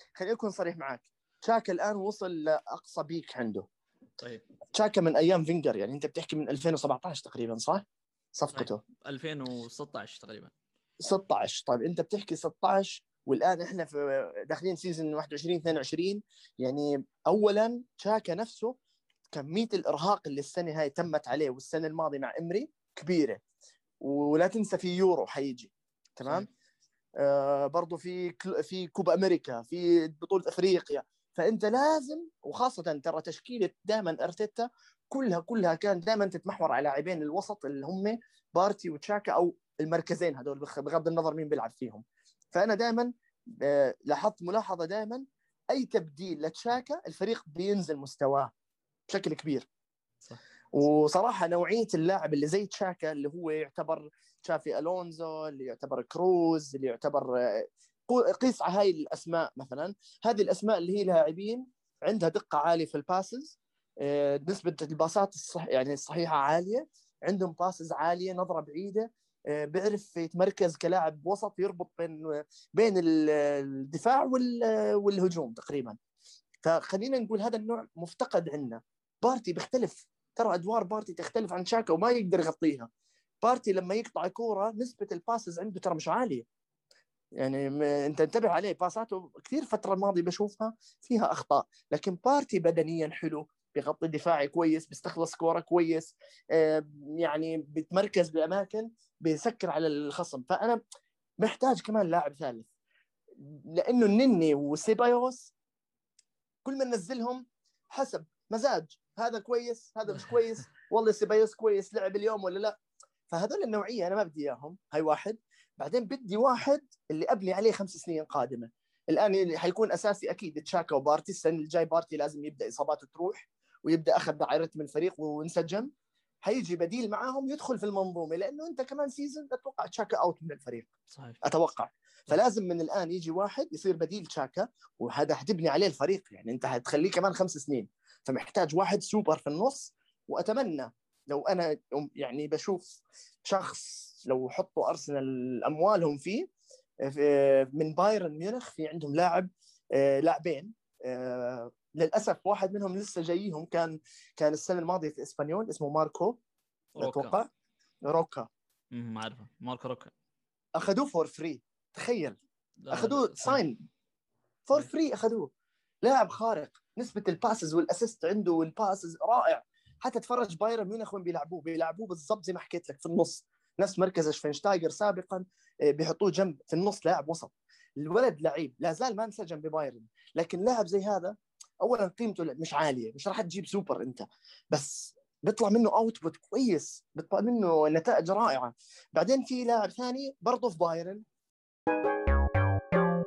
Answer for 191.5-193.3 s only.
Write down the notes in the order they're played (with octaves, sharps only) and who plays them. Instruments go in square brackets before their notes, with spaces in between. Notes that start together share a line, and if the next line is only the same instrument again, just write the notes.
[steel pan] D#4 B4 G#5
G#4 C#5 G5
[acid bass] C#2 [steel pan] C#5
[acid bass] G2 [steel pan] C#5 G5
[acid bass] F3 [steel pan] G4 C#5 D5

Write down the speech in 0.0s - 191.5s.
خليني أكون صريح معك. شاكا الآن وصل لأقصى peak عنده. طيب. شاكا من أيام فينجر يعني أنت بتحكي من 2017 تقريبا صح؟ صفقته. 2016 تقريبا. 16 طيب أنت بتحكي 16 والآن إحنا في داخلين season 21 22 يعني اولا شاكا نفسه كمية الإرهاق اللي السنة هاي تمت عليه والسنة الماضية مع إمري كبيرة. ولا تنسى في يورو حيجي تمام. آه برضو في كل- في كوبا أمريكا في بطولة إفريقيا. فأنت لازم وخاصة ترى تشكيلة دائما أرتيتا كلها كلها كانت دائما تتمحور على لاعبين الوسط اللي هم بارتي وتشاكا أو المركزين هذول بغض النظر مين بيلعب فيهم. فأنا دائما آه، لاحظت ملاحظة دائما أي تبديل لتشاكا الفريق بينزل مستواه. بشكل كبير. صح. وصراحة نوعية اللاعب اللي زي تشاكا اللي هو يعتبر تشابي ألونزو اللي يعتبر كروز اللي يعتبر آه، قيس على هاي الأسماء مثلا. هذه الأسماء اللي هي لاعبين عندها دقة عالية في ال passes آه، نسبة الباسات الصح يعني الصحيحة عالية. عندهم passes عالية نظرة بعيدة آه، بيعرف يتمركز كلاعب وسط يربط بين بين ال- الدفاع وال- والهجوم تقريبا. فخلينا نقول هذا النوع مفتقد عندنا بارتي بيختلف. ترى أدوار بارتي تختلف عن شاكا وما يقدر يغطيها. بارتي لما يقطع كورة نسبة ال passes عنده ترى مش عالية. يعني أنت انتبه عليه باساته كثير فترة الماضية بشوفها فيها أخطاء. لكن بارتي بدنيا حلو بيغطي دفاعي كويس بيستخلص كورة كويس يعني بيتمركز بأماكن بيسكر على الخصم. فأنا محتاج كمان لاعب ثالث. لأنه النني وسيبايوس كل ما ننزلهم حسب مزاج. هذا كويس هذا مش كويس والله سيبايوس كويس لعب اليوم ولا لا؟ فهذول النوعية أنا ما بدي إياهم هاي واحد. بعدين بدي واحد اللي أبني عليه خمس سنين قادمة. الآن اللي حيكون أساسي أكيد تشاكا وبارتي السنة الجاي بارتي لازم يبدأ إصاباته تروح ويبدأ أخذ دائرته من الفريق وانسجم حيجي بديل معاهم يدخل في المنظومة لأنه أنت كمان season أتوقع تشاكا out من الفريق. صحيح. أتوقع. فلازم من الآن يجي واحد يصير بديل تشاكا وهذا حتبني عليه الفريق يعني أنت حتخليه كمان خمس سنين. فمحتاج واحد سوبر في النص وأتمنى لو أنا يعني بشوف شخص لو حطوا أرسنال أموالهم فيه في- من بايرن ميونخ في عندهم لاعب آه، لاعبين آه، للأسف واحد منهم لسه جايهم. كان كان السنة الماضية في إسبانيول اسمه ماركو أتوقع. روكا. ما أعرفه. ماركو روكا. أخذوه for free تخيل. أخذوه sign for. free أخذوه. لاعب خارق. نسبة ال passes وال assist عنده وال passes رائع. حتى تفرج بايرن ميونخ وين بيلعبوه. بيلعبوه بالضبط زي ما حكيت لك في النص. نفس مركز شفينشتايجر سابقا آه، بيحطوه جنب في النص لاعب وسط. الولد لعيب. لا زال ما انسجم ببايرن. لكن لاعب زي هذا اولا قيمته مش عالية مش راح تجيب سوبر أنت. بس بيطلع منه output كويس بيطلع منه نتائج رائعة. بعدين في لاعب ثاني برضه في بايرن